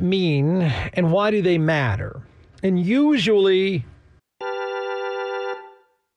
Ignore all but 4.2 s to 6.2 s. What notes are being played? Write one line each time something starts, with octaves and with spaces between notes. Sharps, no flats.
G4 B4 A5 F6